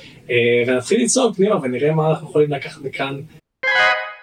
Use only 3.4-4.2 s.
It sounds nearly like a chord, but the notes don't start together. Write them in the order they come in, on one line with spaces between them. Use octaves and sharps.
C5 G#5 B5 F#5 D#5